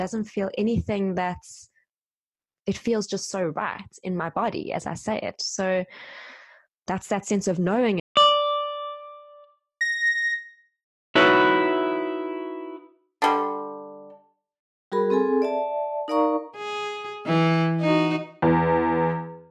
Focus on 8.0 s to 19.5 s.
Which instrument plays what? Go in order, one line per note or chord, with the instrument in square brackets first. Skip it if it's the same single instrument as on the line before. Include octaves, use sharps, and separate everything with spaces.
[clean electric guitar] D5
[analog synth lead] A#6
[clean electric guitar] D#4 E4 F#4 B4 C#5 E5
[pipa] D3 G3
[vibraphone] G3 F#4 G#4 A#4 B5
C4 G#4 A4 G#5
D5 E5 A5
D#4 A#4 D5 F5 A#5 C#6
[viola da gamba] G#4
E3
D#4 F#4
[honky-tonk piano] E2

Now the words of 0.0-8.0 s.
doesn't feel anything that's it feels just so right in my body as I say it. So that's that sense of knowing